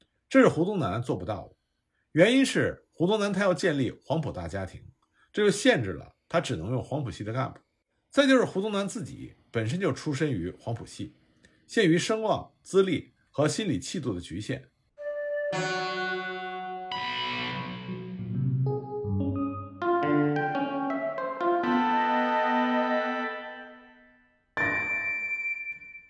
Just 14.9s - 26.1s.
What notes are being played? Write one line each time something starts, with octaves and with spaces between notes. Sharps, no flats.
D5
F#3 F#4
B1 B5
F#3
A#2
C3
G#4
G2
C#4
D#6
F4
D3
G5
C#4
E5
C5
F4
B3 A4 G5 A5 B5
D#5
A6 A#6 D7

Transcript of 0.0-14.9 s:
这是胡宗南做不到的。原因是胡宗南他要建立黄埔大家庭，这就限制了他只能用黄埔系的干部。再就是胡宗南自己本身就出身于黄埔系。限于声望、资历和心理气度的局限，